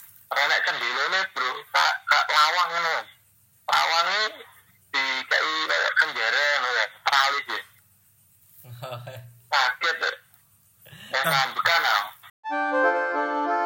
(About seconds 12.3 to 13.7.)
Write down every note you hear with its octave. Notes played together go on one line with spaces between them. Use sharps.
A5
D4 G5
C5
F4 A4
C5
D4 A4
F4 A4